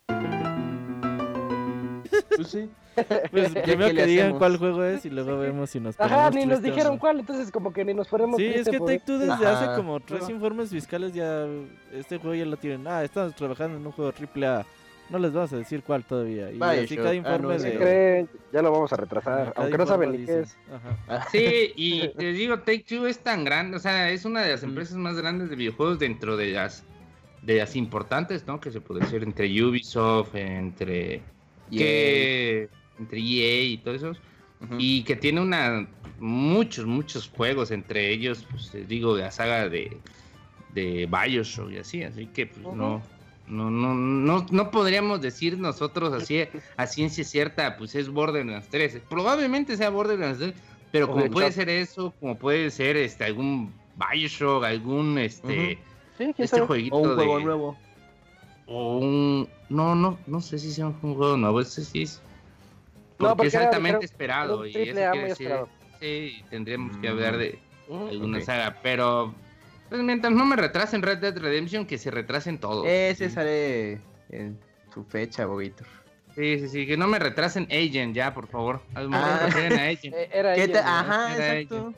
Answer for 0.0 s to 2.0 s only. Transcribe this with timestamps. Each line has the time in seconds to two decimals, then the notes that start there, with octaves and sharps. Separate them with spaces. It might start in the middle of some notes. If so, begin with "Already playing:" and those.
0.09 A2 F4 F5
0.20 F4 F5
0.24 E3
0.32 G4 G5
0.40 E3 E5 E6
0.56 B2
0.71 B2
0.88 B2
1.03 B2 E5 E6
1.19 B2 D5 D6
1.35 B2 C5 C6
1.50 B2 B4 B5
1.67 B2
1.82 B2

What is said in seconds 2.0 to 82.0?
Pues sí. Pues ¿Ya primero que digan hacemos? cuál juego es y luego vemos si nos Ajá, ni nos dijeron cuál, entonces como que ni nos ponemos Sí, es que por Take Two desde Ajá. hace como tres Ajá. informes fiscales ya este juego ya lo tienen. Ah, estamos trabajando en un juego triple A. No les vamos a decir cuál todavía. Y Bioshock. así cada Ah, informe no, ¿Qué sí. de creen? Ya lo vamos a retrasar, cada aunque no saben ni qué es. Ajá. Sí, y te digo, Take Two es tan grande, o sea, es una de las Mm. empresas más grandes de videojuegos dentro de las de las importantes, ¿no? Que se puede decir entre Ubisoft, entre que entre EA y todo eso, Ujú. y que tiene una muchos muchos juegos entre ellos, pues les digo, la saga de de BioShock y así, así que pues no no, no, no, no podríamos decir nosotros así a ciencia cierta, pues es Borderlands 3. Probablemente sea Borderlands 3, pero como de puede ser eso, como puede ser este algún Bioshock, algún este, Sí, este jueguito O un juego de- nuevo. o un no, no, no sé si sea un juego nuevo, ese sí es No, porque es altamente era- esperado y eso quiere decir, esperado. sí, tendríamos que Mm. hablar de Ujú. alguna saga, pero pues mientras no me retrasen Red Dead Redemption, que se retrasen todos. Ese Sí. sale en su fecha, Boguito. Sí, sí, sí, que no me retrasen Agent ya, por favor. Ah. a Agent. Eh, Era. ¿no? Ajá, Era exacto.